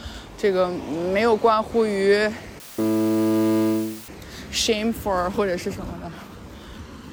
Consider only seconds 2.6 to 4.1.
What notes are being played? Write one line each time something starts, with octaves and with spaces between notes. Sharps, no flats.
A2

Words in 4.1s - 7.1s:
shame for 或者是什么的，